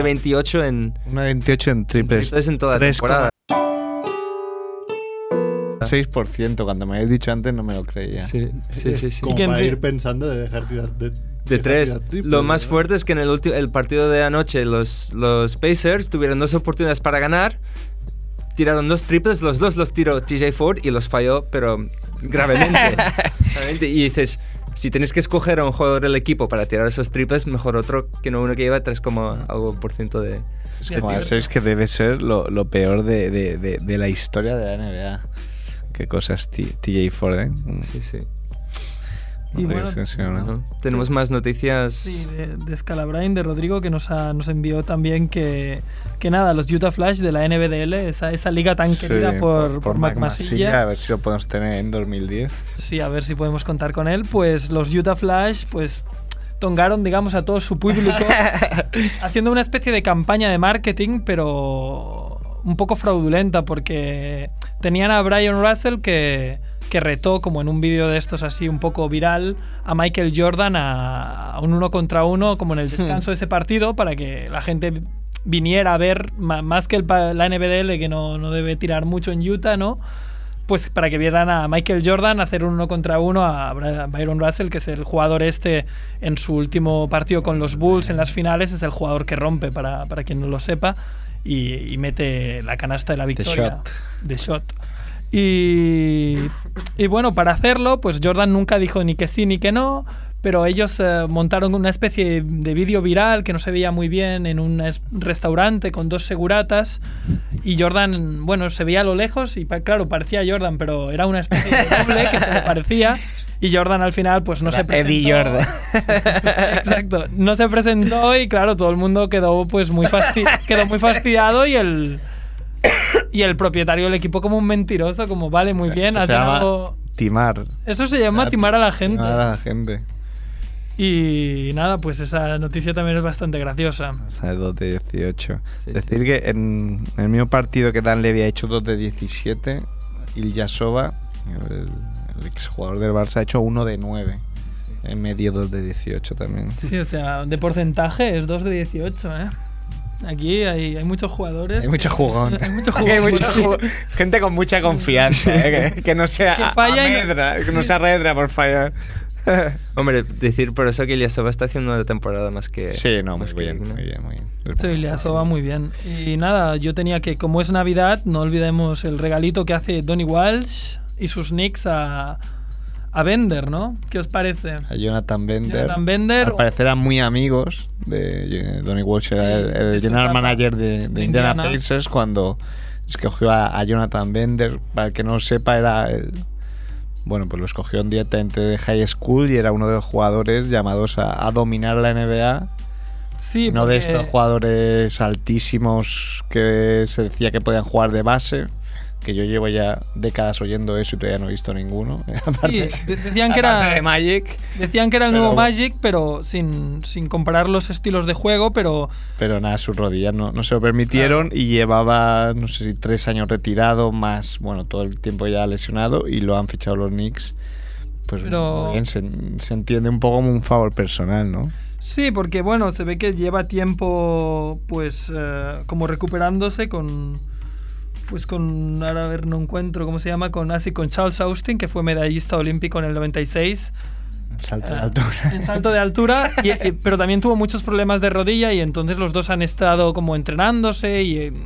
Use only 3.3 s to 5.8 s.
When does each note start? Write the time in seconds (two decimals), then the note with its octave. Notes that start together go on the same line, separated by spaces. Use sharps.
3.50 D4 D5 E5 F#5 G5 B5
4.04 G4 G#4
4.89 A4
5.31 F3 A#3 B3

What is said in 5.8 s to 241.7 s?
3,6%. Cuando me habéis dicho antes no me lo creía. Sí, sí, sí. sí. Como en para ir pensando de dejar tirar de, De tres. tirar triples, Lo más ¿no? fuerte es que en el, ulti- el partido de anoche los, los Pacers tuvieron dos oportunidades para ganar. Tiraron dos triples, los dos los tiró TJ Ford y los falló, pero gravemente. Gravemente. y dices, si tenéis que escoger a un jugador del equipo para tirar esos triples, mejor otro que no uno que lleva 3, como algo por ciento de... Eso es que debe ser lo, lo peor de, de- de- de la historia de la NBA. Qué cosas, TJ Ford, ¿eh? Sí, sí. Y bueno, ¿no? Tenemos más noticias. Sí, de, de Scalabrine, de Rodrigo, que nos, ha- nos envió también que, que nada, los Utah Flash de la NBDL, esa, esa liga tan Sí, querida por, por, Mac Masilla. A ver si lo podemos tener en 2010. Sí, a ver si podemos contar con él. Pues los Utah Flash, pues tongaron, digamos, a todo su público haciendo una especie de campaña de marketing, pero un poco fraudulenta, porque tenían a Brian Russell que, que retó, como en un vídeo de estos así un poco viral, a Michael Jordan a, a un uno contra uno, como en el descanso de ese partido, para que la gente viniera a ver, más que el la NBDL, que no, no debe tirar mucho en Utah, ¿no? Pues para que vieran a Michael Jordan hacer un uno contra uno a Byron Russell, que es el jugador este en su último partido con los Bulls en las finales, es el jugador que rompe, para, para quien no lo sepa, y, y mete la canasta de la victoria. shot. De shot. Y, y bueno, para hacerlo, pues Jordan nunca dijo ni que sí ni que no, pero ellos eh, montaron una especie de vídeo viral que no se veía muy bien en un es- restaurante con dos seguratas y Jordan, bueno, se veía a lo lejos y pa- claro, parecía Jordan, pero era una especie de doble que se le parecía y Jordan al final pues no se Era presentó. Eddie Jordan. Exacto, no se presentó y claro, todo el mundo quedó pues muy quedó muy fastidiado y el y el propietario del equipo como un mentiroso, como vale, muy bien, Eso se llama ganado- Timar. Eso se llama timar a la gente. Timar a la gente. Y nada, pues esa noticia también es bastante graciosa. Hasta de 2 de 18. Sí, Decir sí. que en el mismo partido que Dan Levy ha hecho 2 de 17, Ilyasova, el, el exjugador del Barça, ha hecho 1 de 9. En medio 2 de 18 también. Sí, o sea, de porcentaje es 2 de 18, ¿eh? Aquí hay, hay muchos jugadores. Hay mucho jugón. Hay mucho jugón. Hay mucho jugo- Gente con mucha confianza. ¿eh? que, que no sea Que falla no- no por fallar. Hombre, decir por eso que Ilyasova está haciendo una temporada más que. sí, no, muy más que bien, muy bien, muy bien. Sí, Ilyasova muy bien. Y nada, yo tenía que, como es Navidad, no olvidemos el regalito que hace Donny Walsh y sus Knicks a, a Bender, ¿no? ¿Qué os parece? A Jonathan Bender. Jonathan Bender. Al parecer eran muy amigos de Donny Walsh, era el, de general manager de, de de Indiana Indiana. Pacers cuando escogió a, a Jonathan Bender. Para el que no lo sepa, era el. Bueno, pues lo escogió directamente de high school y era uno de los jugadores llamados a, a dominar la NBA. Sí, no de porque- estos jugadores altísimos que se decía que podían jugar de base. Que yo llevo ya décadas oyendo eso y todavía no he visto ninguno. Aparte- Sí, de- decían que era de Magic. decían que era el Pero- nuevo Magic, pero sin, sin comparar los estilos de juego, pero Pero nada, sus rodillas no, no se lo permitieron y llevaba, no sé si tres años retirado, más, bueno, todo el tiempo ya lesionado y lo han fichado los Knicks. Pues Pero- bien, se, se entiende un poco como un favor personal, ¿no? Sí, porque bueno, se ve que lleva tiempo pues eh, como recuperándose con pues con ahora a ver no encuentro cómo se llama con así con Charles Austin que fue medallista olímpico en el 96 Salto de eh, altura. en salto de altura y- y- pero también tuvo muchos problemas de rodilla y entonces los dos han estado como entrenándose y eh,